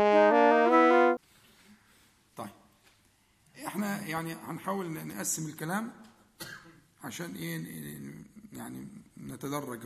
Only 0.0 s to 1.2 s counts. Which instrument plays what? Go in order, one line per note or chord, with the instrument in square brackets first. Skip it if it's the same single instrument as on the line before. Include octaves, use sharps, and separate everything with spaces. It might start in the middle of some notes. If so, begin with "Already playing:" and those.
Already playing: [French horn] G#3
[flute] D#4
[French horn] A#3 [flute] D4
[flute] D#4
F4
[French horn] B3 [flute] E4
[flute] F4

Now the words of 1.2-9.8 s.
طيب إحنا يعني هنحاول نقسم الكلام عشان إيه يعني نتدرج.